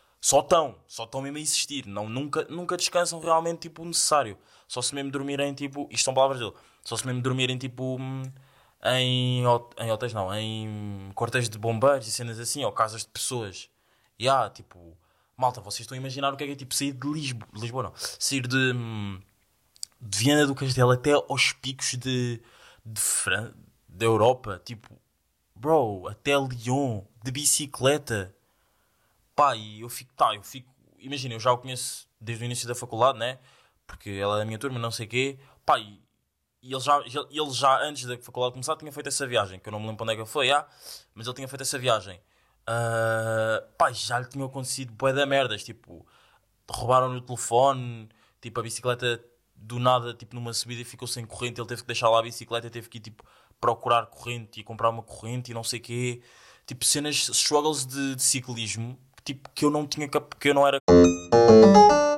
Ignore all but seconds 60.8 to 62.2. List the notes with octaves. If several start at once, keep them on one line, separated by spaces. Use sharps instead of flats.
F2
D#6
A#2
A2
G3
G#4
D4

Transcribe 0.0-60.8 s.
só estão, só estão mesmo a insistir, não, nunca, nunca descansam realmente tipo necessário. Só se mesmo dormirem tipo, isto são palavras dele, só se mesmo dormirem tipo em, em hotéis não, em quartéis de bombeiros e cenas assim, ou casas de pessoas. E há tipo, malta, vocês estão a imaginar o que é que é tipo sair de Lisboa, Lisboa não, sair de, de Viana do Castelo até aos picos de, de Fran da Europa, tipo, bro, até Lyon, de bicicleta Pá, e eu fico, tá, eu fico, imagina, eu já o conheço desde o início da faculdade, né? Porque ela é da minha turma, não sei o quê. Pá, e, e ele, já, ele já, antes da faculdade começar, tinha feito essa viagem, que eu não me lembro onde é que foi, ah, mas ele tinha feito essa viagem. Uh, pá, já lhe tinha acontecido bué da merdas, tipo, roubaram-lhe o telefone, tipo, a bicicleta do nada, tipo, numa subida ficou sem corrente, ele teve que deixar lá a bicicleta, teve que ir, tipo, procurar corrente e comprar uma corrente e não sei o quê. tipo, cenas, struggles de, de ciclismo, tipo, que eu não tinha, que eu não era